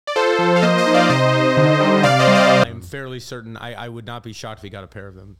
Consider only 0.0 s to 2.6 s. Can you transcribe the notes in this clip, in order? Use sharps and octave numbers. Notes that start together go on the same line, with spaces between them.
D5
F4 A4 C5
F3
F5
A#3 C5 D#5
C5 D#5
D#4
D5 F5
C3 C5 D#5
D#4
D3
G3
C3 D5 F5
C5 D#5
G3
C5 D#5